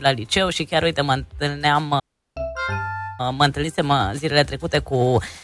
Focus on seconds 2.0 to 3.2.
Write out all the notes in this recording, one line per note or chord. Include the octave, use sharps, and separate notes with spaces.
C2 E5
C5 F6
G2 A5 F6 D#7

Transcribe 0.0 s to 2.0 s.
la liceu și chiar, uite, mă întâlneam,